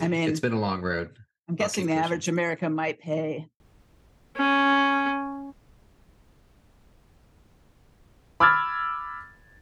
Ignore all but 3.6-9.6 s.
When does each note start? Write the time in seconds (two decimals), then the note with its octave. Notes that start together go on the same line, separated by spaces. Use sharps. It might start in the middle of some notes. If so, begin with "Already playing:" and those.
4.37 C#4
8.40 B5 D6 E6 F6 G#6 A6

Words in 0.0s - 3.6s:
I mean- it's been a long road. I'm guessing the pushing. average American might pay